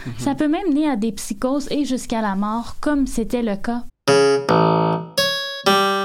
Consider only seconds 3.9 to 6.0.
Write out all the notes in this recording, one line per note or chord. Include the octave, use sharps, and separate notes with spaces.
C#3
A1
C#5
G3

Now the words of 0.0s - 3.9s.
Ça peut même mener à des psychoses et jusqu'à la mort, comme c'était le cas